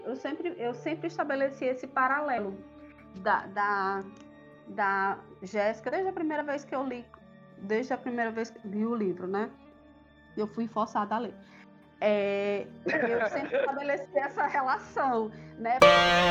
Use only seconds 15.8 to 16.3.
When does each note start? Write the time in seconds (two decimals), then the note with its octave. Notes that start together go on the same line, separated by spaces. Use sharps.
15.82 F3 D5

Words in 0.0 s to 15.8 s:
Eu sempre, eu sempre estabeleci esse paralelo da, da, da Jéssica, desde a primeira vez que eu li, desde a primeira vez que li o livro, né? Eu fui forçada a ler. É, eu sempre estabeleci essa relação, né?